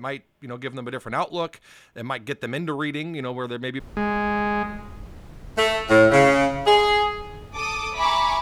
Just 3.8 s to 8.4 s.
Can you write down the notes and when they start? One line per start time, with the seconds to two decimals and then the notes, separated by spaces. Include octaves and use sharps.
3.97 G#3
5.57 A3
5.89 A2
6.11 C#3
6.66 G#4
7.53 A4 D6 D#6
7.97 E5 G#5 A#5 B5 C#6 D6